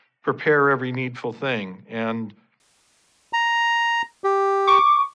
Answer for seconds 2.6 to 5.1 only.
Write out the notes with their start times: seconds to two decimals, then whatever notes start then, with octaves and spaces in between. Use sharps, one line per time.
3.33 A#5
4.24 G4
4.67 C#6 D6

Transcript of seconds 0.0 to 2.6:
prepare every needful thing. And